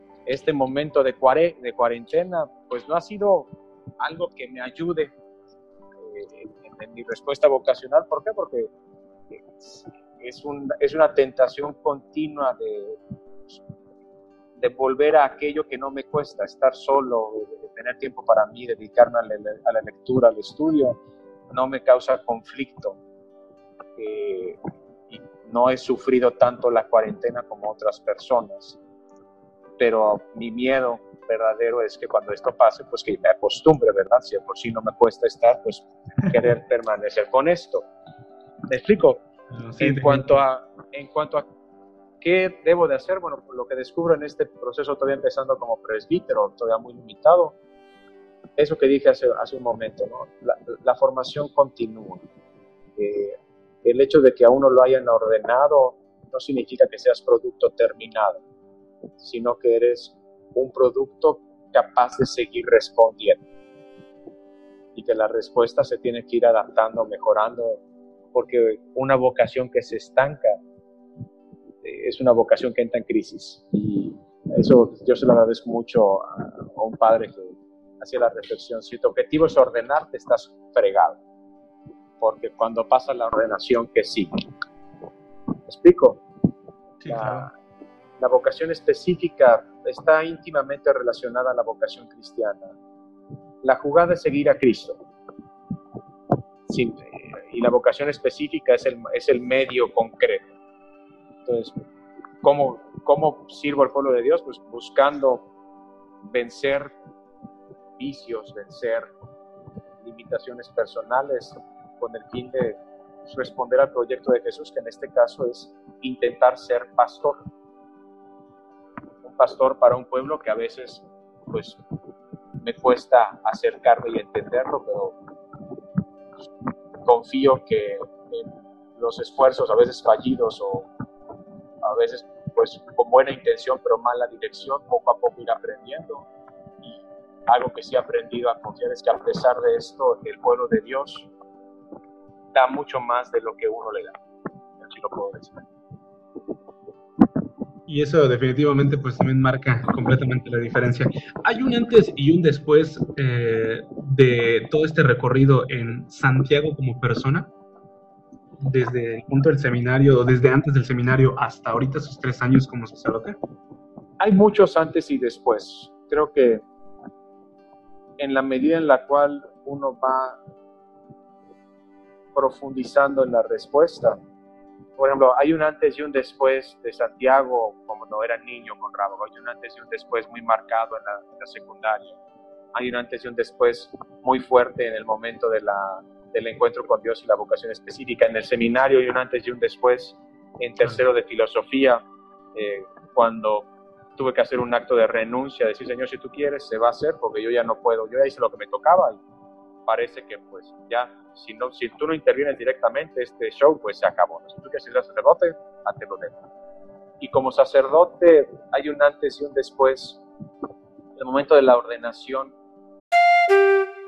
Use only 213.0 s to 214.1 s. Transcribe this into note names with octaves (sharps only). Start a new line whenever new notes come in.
F5
G4